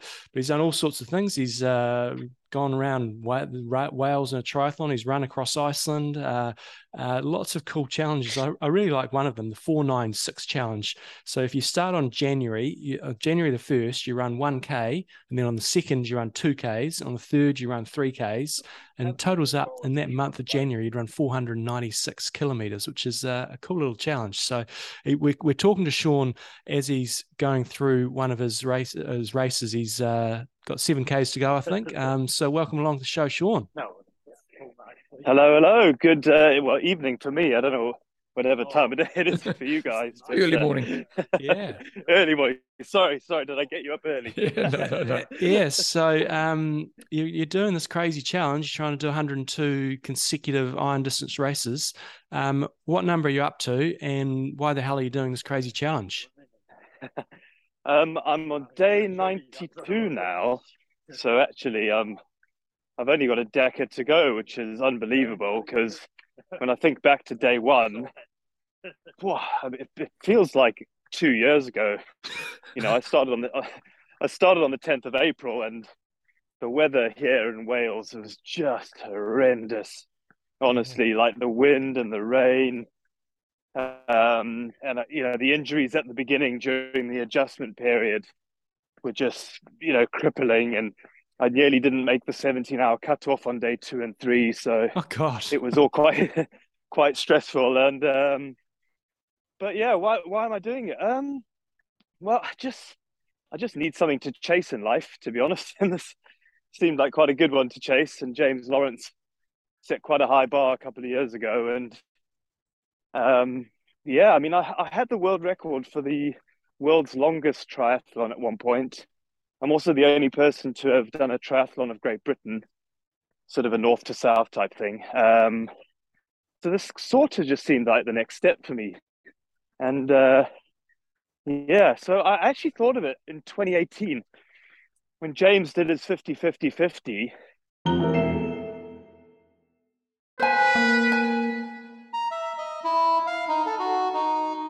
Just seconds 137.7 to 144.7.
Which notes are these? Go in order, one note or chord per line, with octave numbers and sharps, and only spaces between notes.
F1 F3 A#5 F#6 G7
E3 E4 A#4
E1 E5 C7 E7
A4
B4 C5 G#5
A#3
G#5
A#5
E5
D#5
E4
F5
D#4
A4
F#4
D#4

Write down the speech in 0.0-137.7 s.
But he's done all sorts of things. He's uh, gone around Wales in a triathlon. He's run across Iceland. Uh, uh, lots of cool challenges. I, I, really like one of them, the 496 challenge. So if you start on January, you, uh, January the 1st, you run 1K. And then on the 2nd, you run 2Ks. On the 3rd, you run 3Ks. And totals up in that month of January, you'd run 496 kilometers, which is a, a cool little challenge. So we're, we're talking to Sean as he's going through one of his, race, his races. He's uh, got seven Ks to go, I think. Um, so welcome along to the show, Sean. Hello, hello. Good uh, well evening for me. I don't know whatever time it is for you guys. But, early uh, morning. yeah. early morning. Sorry, sorry. Did I get you up early? yeah, no, no, no. yes. So um, you, are doing this crazy challenge. You're trying to do 102 consecutive iron distance races. Um, what number are you up to, and why the hell are you doing this crazy challenge? um, I'm on day 92 now. So actually, um, I've only got a decade to go, which is unbelievable because when I think back to day one, wow, it, it, feels like two years ago. You know, I started on the I started on the 10th of April, and the weather here in Wales was just horrendous. Honestly, like the wind and the rain, um, and uh, you know the injuries at the beginning during the adjustment period were just you know crippling and I nearly didn't make the 17 hour cutoff on day two and three. So oh gosh, it was all quite quite stressful. And um, but yeah, why why am I doing it? Um, well, I just I just need something to chase in life, to be honest. And this seemed like quite a good one to chase. And James Lawrence set quite a high bar a couple of years ago. And um, yeah, I mean, I, I had the world record for the world's longest triathlon at one point I'm also the only person to have done a triathlon of Great Britain, sort of a north to south type thing. Um, so this sort of just seemed like the next step for me. And uh, yeah, so I actually thought of it in 2018 when James did his 50 50 50.